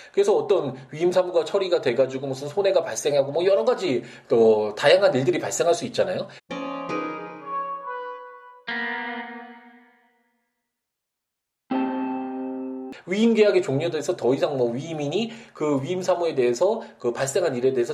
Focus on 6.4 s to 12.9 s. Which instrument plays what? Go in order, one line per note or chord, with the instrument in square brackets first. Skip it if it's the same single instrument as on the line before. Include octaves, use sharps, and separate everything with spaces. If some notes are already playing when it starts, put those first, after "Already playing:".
[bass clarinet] F3 [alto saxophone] C#4 [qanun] D5 D#5
[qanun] D#4 A#4 B4 [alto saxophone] G#4
[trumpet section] C#5
B4
[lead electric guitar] A#3 B3
[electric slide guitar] C4 G4 C5 D#5 A5